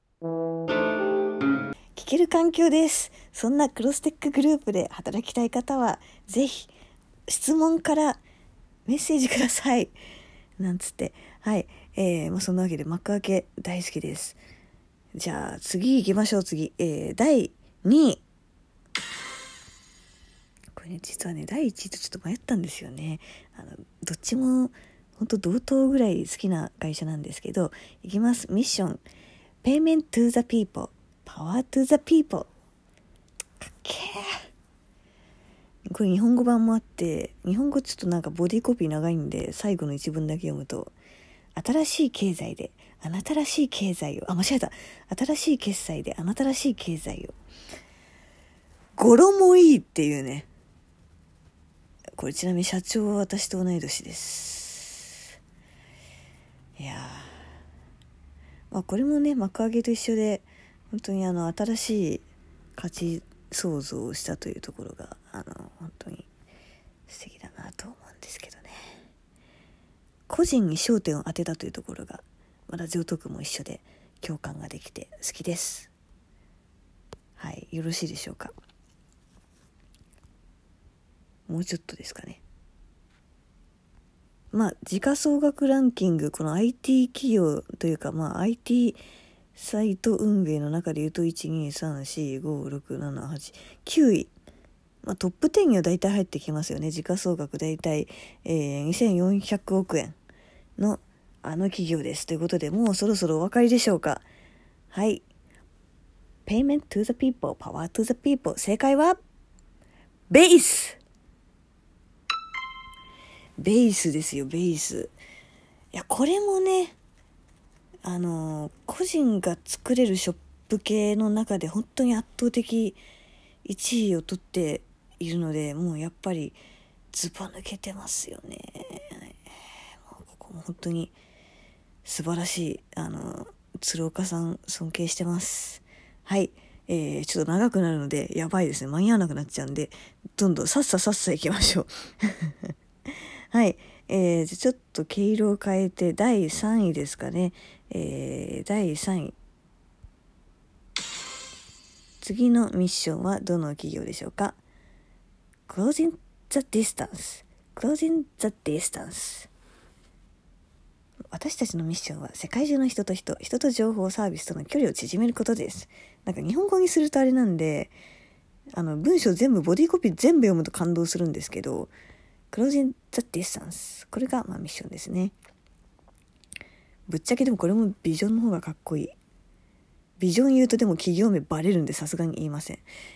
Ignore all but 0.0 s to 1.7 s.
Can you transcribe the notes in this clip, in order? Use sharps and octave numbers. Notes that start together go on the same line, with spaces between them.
E3
A3 D4 D#4 C5
G4
G#2 C#3